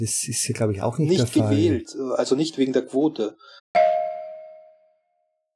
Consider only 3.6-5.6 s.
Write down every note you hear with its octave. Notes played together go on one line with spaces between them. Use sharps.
D#5 F5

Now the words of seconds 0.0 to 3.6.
Das ist ja, glaube ich, auch nicht, nicht der Fall. Nicht gewählt, äh, also nicht wegen der Quote.